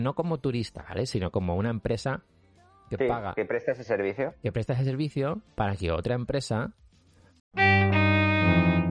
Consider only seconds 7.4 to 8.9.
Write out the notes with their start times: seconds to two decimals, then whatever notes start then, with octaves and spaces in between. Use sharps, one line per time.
7.57 G2 G4
7.93 D#4
8.41 F2 E3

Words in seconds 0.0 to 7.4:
no como turista, ¿vale? Sino como una empresa que Sí, paga, que presta ese servicio. que presta ese servicio para que otra empresa